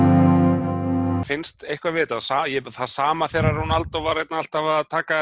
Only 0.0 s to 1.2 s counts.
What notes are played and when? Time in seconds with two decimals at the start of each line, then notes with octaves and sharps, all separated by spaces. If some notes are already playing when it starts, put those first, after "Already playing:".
Already playing: G2 D3 F3 C4
0.64 G2 F3 C4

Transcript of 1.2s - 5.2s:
finnst eitthvað við þetta, Sa, ég, það sama þegar Ronaldo var hérna alltaf að taka